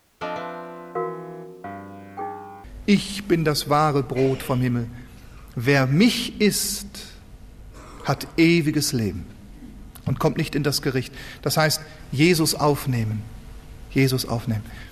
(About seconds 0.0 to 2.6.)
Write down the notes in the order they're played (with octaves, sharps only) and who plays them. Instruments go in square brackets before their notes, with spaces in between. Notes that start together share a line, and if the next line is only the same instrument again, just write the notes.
[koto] F3 C4 D4 [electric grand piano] A4 D#5
[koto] C4 [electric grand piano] F4 B4 E5
[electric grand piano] E3 [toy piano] F#4 A#4 F5
[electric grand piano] G2 [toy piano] F5
[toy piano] D#4 G#4 G5